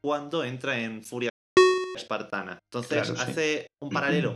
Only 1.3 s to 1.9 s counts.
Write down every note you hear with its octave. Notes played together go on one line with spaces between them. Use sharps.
F#4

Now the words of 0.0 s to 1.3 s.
cuando entra en Furia